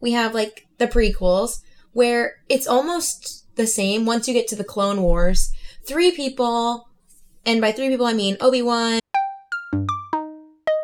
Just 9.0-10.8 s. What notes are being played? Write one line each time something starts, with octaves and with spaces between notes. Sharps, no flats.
G5
F6
G2
D6
D#4
D#5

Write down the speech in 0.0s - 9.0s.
we have like the prequels where it's almost the same once you get to the Clone Wars. Three people, and by three people I mean Obi-Wan,